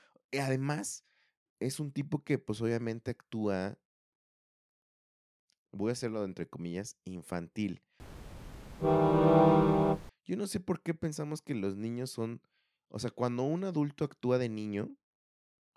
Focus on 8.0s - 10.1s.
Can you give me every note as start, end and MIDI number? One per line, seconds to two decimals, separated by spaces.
8.81 9.92 51
8.81 9.92 52
8.81 9.92 55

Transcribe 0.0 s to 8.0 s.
Además, es un tipo que pues obviamente actúa, voy a hacerlo entre comillas, infantil.